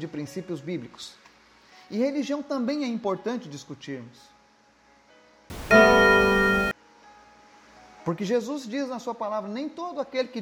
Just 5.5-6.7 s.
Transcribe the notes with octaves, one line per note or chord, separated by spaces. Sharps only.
G3 A3 B3 F6 A#6 D#7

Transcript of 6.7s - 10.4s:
Porque Jesus diz na sua palavra: nem todo aquele que